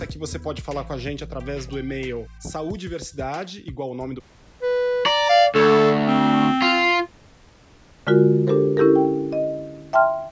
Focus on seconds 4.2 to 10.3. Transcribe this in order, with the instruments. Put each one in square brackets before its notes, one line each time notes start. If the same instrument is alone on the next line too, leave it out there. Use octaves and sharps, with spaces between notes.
[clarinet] B4
[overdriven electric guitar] D5 [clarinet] A#5
[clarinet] F5
[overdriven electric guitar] D2 [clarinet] A4
[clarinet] C4
[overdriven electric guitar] F4
[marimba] D3 G#3 F4 F#4 A#4
D4 G4 A4 A#4 C5
C#4 E4 G4 A4 A#4
G5
D#5
E5 G5 A5 C6 F6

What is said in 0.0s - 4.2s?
que você pode falar com a gente através do e-mail saudiversidade, igual o nome do